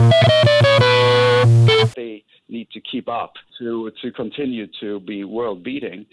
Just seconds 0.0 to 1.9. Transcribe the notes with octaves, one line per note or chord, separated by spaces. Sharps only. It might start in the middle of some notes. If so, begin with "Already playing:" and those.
Already playing: A#2
E5
E5
D#5
D5
C#5
B4
A4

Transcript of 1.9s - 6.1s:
they need to keep up to to continue to be world beating.